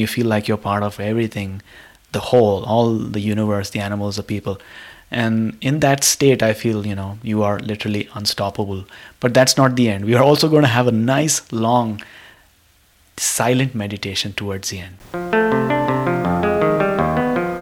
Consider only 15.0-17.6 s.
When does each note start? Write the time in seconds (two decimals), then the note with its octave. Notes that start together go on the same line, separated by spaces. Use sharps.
15.14 F3
15.33 A3
15.52 C3
15.70 D4
15.88 C3
16.07 F3
16.25 F2
16.43 G#3
16.61 D#3
16.80 G3
16.99 D#2
17.17 B3
17.36 F3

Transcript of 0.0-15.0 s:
You feel like you're part of everything the whole all the universe the animals the people. And in that state i feel you know you are literally unstoppable. But that's not the end. We are also going to have a nice long silent meditation towards the end.